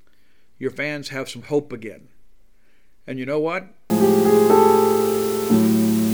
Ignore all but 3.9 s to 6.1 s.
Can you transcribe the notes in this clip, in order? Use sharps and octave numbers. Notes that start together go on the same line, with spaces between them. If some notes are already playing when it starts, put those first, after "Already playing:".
Already playing: A2 F3 G#3 G#4
G4
G#4
G4 A4
A2 F#3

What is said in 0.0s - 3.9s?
Your fans have some hope again. And you know what?